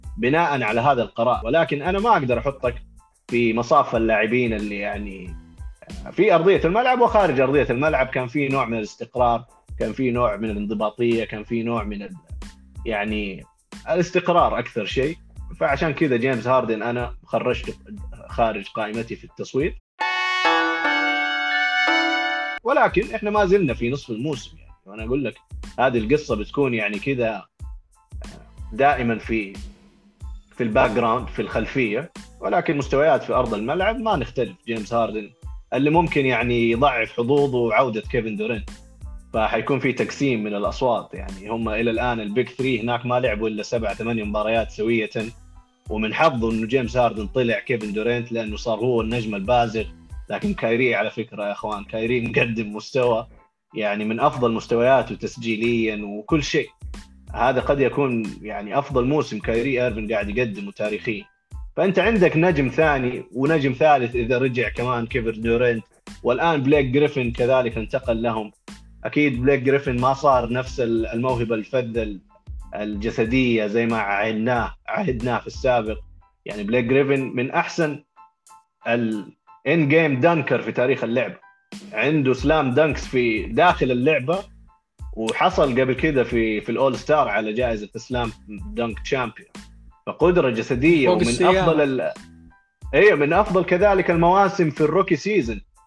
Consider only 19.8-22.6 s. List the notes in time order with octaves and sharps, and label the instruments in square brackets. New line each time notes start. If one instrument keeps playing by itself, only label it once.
[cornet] F#4 [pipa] A5
[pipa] E3 A5 [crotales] F#6 G#6
[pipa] D4 [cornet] F#5 [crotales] D6 F6 G6
[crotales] F#6 A6
[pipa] D4 E4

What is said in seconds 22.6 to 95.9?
ولكن إحنا ما زلنا في نصف الموسم يعني. وأنا أقول لك هذه القصة بتكون يعني كذا دائما في في ال background في الخلفية. ولكن مستويات في أرض الملعب ما نختلف. جيمس هاردن اللي ممكن يعني يضعف حظوظه عوده كيفن دورينت فحيكون في تقسيم من الأصوات يعني هم إلى الآن ال Big 3 هناك ما لعبوا إلا سبع ثمانية مباريات سوية. ومن حظه إنه جيمس هاردن طلع كيفن دورينت لأنه صار هو النجم البازغ. لكن كايري على فكرة يا إخوان كايري مقدم مستوى يعني من أفضل مستوياته تسجيليا وكل شيء. هذا قد يكون يعني أفضل موسم كايري ايرفن قاعد يقدمه تاريخيا. فأنت عندك نجم ثاني ونجم ثالث إذا رجع كمان كيفن دورينت. والآن بليك جريفن كذلك انتقل لهم. أكيد بليك جريفن ما صار نفس الموهبة الفذة الجسدية زي ما عهدناه عهدناه في السابق. يعني بليك جريفن من أحسن ال in-game dunker في تاريخ اللعبه عنده slam dunks في داخل اللعبة. وحصل قبل كده في في ال All-Star على جائزة slam dunk champion فقدره جسدية ومن أفضل ال... أيوه من أفضل كذلك المواسم في ال rookie season